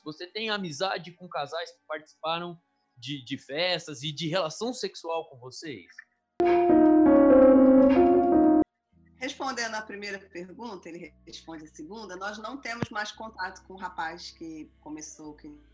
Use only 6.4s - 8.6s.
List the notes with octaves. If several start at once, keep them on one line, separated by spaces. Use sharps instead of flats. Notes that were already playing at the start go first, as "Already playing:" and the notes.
Already playing: F4
D#4
C#4
C4
C4
C#4
F4
F4
D#4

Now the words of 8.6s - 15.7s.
Respondendo à primeira pergunta, ele responde a segunda. Nós não temos mais contato com o rapaz que começou, que